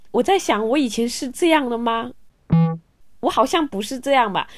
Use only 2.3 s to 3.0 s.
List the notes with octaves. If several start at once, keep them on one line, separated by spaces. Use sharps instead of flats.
E3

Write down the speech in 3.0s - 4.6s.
我好像不是这样吧？